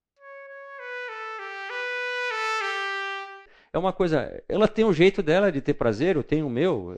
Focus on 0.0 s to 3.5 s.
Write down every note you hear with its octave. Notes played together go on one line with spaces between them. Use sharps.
C#5
C#5
B4
A4
G4
B4
A4
G4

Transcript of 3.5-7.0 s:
é uma coisa, ela tem um jeito dela de ter prazer, eu tenho o meu.